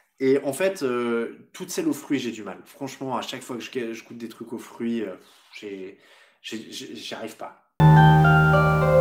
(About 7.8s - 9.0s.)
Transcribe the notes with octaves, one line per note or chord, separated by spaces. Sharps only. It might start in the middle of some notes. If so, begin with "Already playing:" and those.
Already playing: D#2 D#3 A3 A5
G5
F5
D5
C5